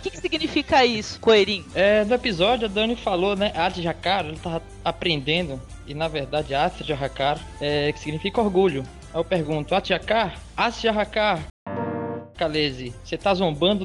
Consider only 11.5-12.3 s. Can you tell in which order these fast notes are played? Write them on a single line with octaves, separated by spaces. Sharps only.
G2 B2 A#3 D#3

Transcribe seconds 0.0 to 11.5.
que, que significa isso, Coerim? É, no episódio a Dani falou, né? Atchahakar, ele tava aprendendo. E na verdade, Atchahakar é que significa orgulho. Aí eu pergunto, Atiakar? Asiahakar,